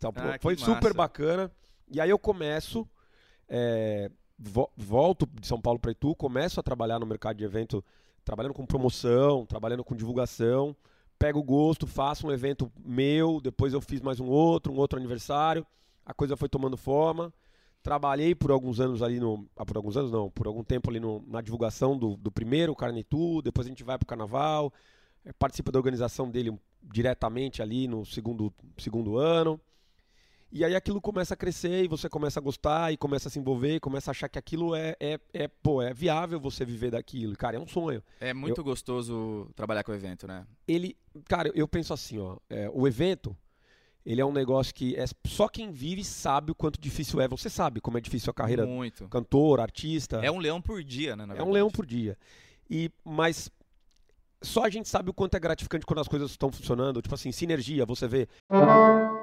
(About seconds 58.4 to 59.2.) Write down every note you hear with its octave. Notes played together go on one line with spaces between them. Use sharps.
G3
D3
A3